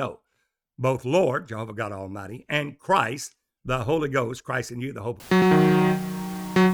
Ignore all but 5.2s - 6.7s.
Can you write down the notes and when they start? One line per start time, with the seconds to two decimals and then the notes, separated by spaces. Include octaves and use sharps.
5.31 F#3
5.42 F#3
5.51 D#3
6.56 F#3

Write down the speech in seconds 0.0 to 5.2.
No. Both Lord, Jehovah God Almighty, and Christ, the Holy Ghost, Christ in you, the hope